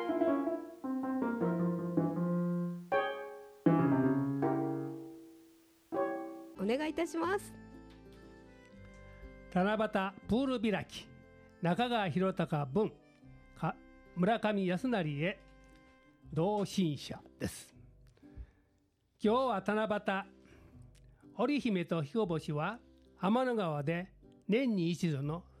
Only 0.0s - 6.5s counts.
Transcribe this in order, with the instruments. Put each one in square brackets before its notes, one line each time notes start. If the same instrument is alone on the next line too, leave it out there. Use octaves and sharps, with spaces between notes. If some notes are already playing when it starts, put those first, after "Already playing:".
Already playing: [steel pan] F4 A#4 F5 G#5 C6
[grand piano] E4
E4
C#4
E4
C4
C4
A#3
[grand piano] F3 [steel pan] E4 A#4 E5
[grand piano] F3
F3
E3
F3
[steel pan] G#4 C#5 G5
[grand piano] E3
C#3
C3
C#3
[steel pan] E4 G4 A#4
E4 G4 C#5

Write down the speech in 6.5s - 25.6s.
はい、お願いいたします。七夕プール開き中川博隆文か村上康成へ同心者です。今日は七夕織姫と彦星は天の川で年に一度の